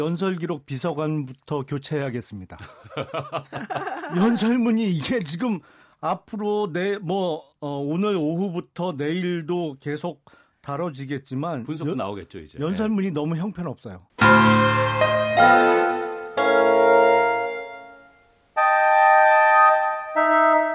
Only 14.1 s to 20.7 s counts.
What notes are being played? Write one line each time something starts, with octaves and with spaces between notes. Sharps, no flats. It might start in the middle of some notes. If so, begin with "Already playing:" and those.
D2 A2 C5 B5 F6
D#5
F3 B3 A4 F5 G5 F6
A2 C#4 A#4 F5
D#5 G5 A5
D#4 E5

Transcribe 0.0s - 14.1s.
연설기록 비서관부터 교체해야겠습니다. 연설문이 이게 지금 앞으로 내뭐 오늘 오후부터 내일도 계속 다뤄지겠지만 분석도 연- 나오겠죠 이제. 연설문이 너무 형편없어요.